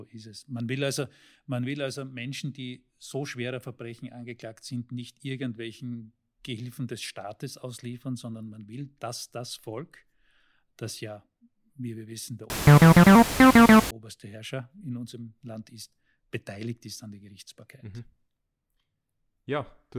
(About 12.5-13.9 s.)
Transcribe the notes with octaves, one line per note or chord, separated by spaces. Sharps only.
D3
E3
F3
G3
A#3
C4
A#3
A3